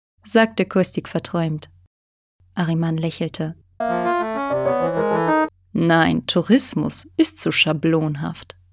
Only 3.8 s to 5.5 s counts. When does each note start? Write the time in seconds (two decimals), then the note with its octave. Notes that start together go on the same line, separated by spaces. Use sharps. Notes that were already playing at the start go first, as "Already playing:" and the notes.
Already playing: A#3 E5
3.89 F3
4.05 F4
4.20 A3
4.35 C#4
4.50 C3 D5
4.65 B3 C#5
4.80 E3 C5
4.96 G#3 A#4
5.11 E3 A4
5.27 D#4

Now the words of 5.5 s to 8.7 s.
Nein, Tourismus ist zu schablonhaft.